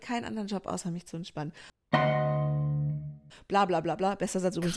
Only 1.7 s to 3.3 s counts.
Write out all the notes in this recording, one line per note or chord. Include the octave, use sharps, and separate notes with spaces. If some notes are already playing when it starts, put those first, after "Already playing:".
D2 D#5 F#5 C6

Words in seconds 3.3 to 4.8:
bla bla bla bla, besser Satz übrigens.